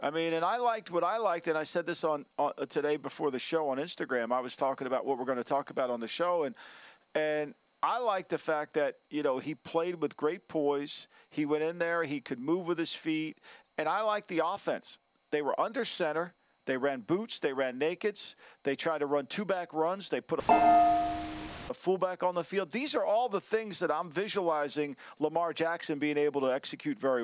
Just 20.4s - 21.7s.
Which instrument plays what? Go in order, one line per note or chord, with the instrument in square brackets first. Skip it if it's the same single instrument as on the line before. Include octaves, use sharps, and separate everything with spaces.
[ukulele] D#4 F5 A5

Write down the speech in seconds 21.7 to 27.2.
a fullback on the field. These are all the things that I'm visualizing Lamar Jackson being able to execute very